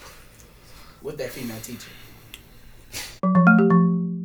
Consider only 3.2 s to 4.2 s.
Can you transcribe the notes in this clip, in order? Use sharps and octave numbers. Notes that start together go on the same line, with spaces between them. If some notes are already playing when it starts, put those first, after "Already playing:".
F#3
F3
A3
G4
F3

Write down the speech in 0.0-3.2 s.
With that female teacher.